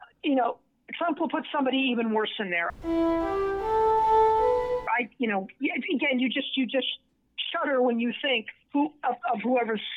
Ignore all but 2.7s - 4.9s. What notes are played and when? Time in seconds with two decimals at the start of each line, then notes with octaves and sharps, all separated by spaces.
2.84 E4
3.23 G4
3.61 A4
3.99 A4
4.38 B4